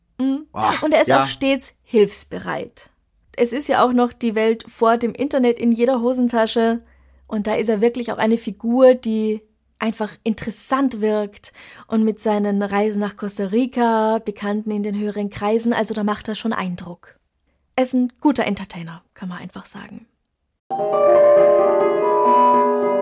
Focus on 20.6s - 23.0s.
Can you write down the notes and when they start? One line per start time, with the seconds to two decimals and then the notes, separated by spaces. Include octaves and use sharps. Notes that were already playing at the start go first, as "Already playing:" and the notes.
20.70 G5
20.79 G#3
20.93 D5
21.07 F4
21.14 C5
21.36 G#3 G#4
21.59 G4
21.65 D4
21.80 G#4
21.95 G#3
22.02 B4
22.24 B3 B4
22.53 B3 G#4
22.82 G3 G#4